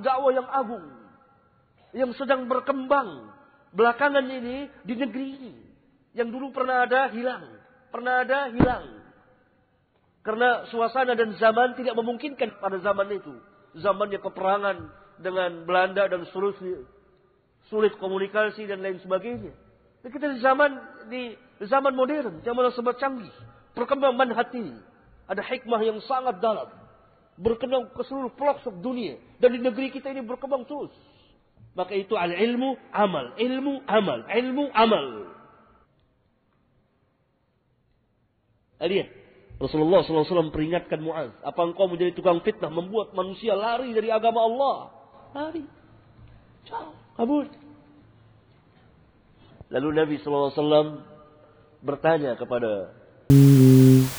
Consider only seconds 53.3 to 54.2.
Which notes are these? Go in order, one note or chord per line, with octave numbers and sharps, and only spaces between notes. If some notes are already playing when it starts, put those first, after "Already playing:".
Already playing: C#3
C3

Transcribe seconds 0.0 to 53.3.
dakwah yang agung, yang sedang berkembang belakangan ini di negeri ini. Yang dulu pernah ada hilang, pernah ada hilang. Karena suasana dan zaman tidak memungkinkan pada zaman itu zamannya peperangan dengan Belanda dan seterusnya. Sulit komunikasi dan lain sebagainya. Dan kita di zaman di zaman modern, zaman yang sangat canggih, perkembangan hati, ada hikmah yang sangat dalam, berkembang ke seluruh pelosok dunia dan di negeri kita ini berkembang terus. Maka itu al ilmu amal, ilmu amal, ilmu amal. Lihat, Rasulullah SAW peringatkan Muaz, apa engkau menjadi tukang fitnah membuat manusia lari dari agama Allah? Lari. Jauh, kabur. Lalu Nabi SAW bertanya kepada